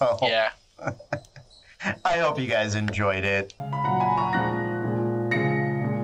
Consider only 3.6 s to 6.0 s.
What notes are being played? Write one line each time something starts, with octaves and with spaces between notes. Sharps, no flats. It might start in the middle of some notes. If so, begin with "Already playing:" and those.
Already playing: C#3 G#3 F5
B5
A#2 F#3 F#5 A#5
G#5 B5
A#5 C#6
A#2 F3 G#3 F#6 A#6
A#2 F3 G#3
C#3 F3 G#3 A#6 C#7
A#2 G#3